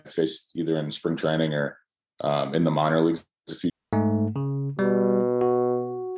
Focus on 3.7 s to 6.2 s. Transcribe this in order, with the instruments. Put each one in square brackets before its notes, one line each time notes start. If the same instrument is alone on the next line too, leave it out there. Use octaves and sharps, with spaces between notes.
[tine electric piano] G#2 A3
C#3
[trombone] B2 [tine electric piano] G3
[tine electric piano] F#4